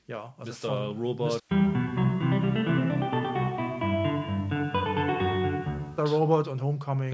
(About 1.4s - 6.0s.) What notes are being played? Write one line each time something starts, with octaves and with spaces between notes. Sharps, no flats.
E2 G3
B2
C2 F#3
C3 E3
G3
C2 G3
A3
C3 E3
C4
C2 D4
G4
B2 A4
G4
C2 F#4
B2 E4
G2 E4
D3
G2
D3
F#2 B4
A4
D3 A4
F#4
F#2 F#4
D3
D2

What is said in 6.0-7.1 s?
Mr. Robot und Homecoming.